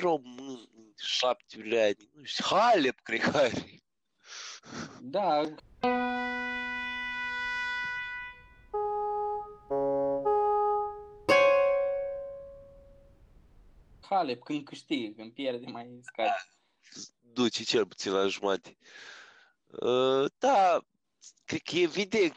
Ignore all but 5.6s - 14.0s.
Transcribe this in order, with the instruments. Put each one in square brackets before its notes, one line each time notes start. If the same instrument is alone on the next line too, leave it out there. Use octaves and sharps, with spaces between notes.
[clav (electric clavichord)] B3 [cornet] B4
[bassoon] G#4
C#3
G#4
[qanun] C5 C#5 F#5 G#5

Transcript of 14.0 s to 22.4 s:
Halep, când câștigă, când pierde, mai scade. Duce cel puțin la jumate. Uh, da, cred că e evident